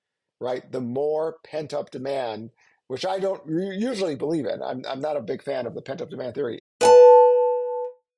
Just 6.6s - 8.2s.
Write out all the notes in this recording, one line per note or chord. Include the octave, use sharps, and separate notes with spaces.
B4 G#5 A5